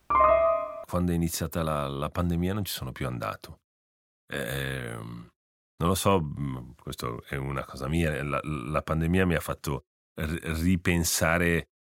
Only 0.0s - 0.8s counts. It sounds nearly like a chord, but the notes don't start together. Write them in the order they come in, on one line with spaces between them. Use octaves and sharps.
D6 C6 D#5 D#6 E5